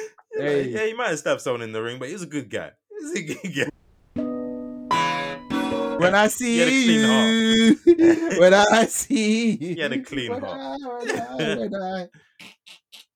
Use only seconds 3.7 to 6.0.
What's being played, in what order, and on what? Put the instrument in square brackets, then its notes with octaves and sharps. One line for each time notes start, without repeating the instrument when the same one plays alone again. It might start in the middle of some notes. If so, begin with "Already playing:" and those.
[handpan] B3 D4 D#5
[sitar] C#3 E3 G#3 [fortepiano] B5
[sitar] F#3 B4 [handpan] A#3 C#4 D#4
[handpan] A#4 C#5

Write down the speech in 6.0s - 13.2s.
When I see you, when I see you, He had a clean when heart. I, when I, when I.